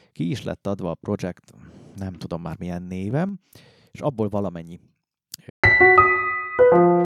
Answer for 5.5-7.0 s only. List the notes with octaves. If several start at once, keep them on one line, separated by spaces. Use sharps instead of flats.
B6
F#4
D#6
B4
F3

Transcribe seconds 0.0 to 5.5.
ki is lett adva a projekt, nem tudom már milyen névem, és abból valamennyi